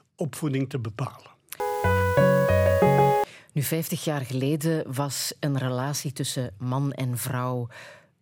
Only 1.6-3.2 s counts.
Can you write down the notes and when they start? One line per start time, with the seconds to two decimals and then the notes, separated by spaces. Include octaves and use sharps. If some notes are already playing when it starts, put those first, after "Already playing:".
Already playing: G#4 B4
1.84 F#2 B4
2.17 C#3 F#3 C#5
2.49 F#2 D#5
2.66 C#5
2.82 C#3 F#3 G#4
2.98 G#4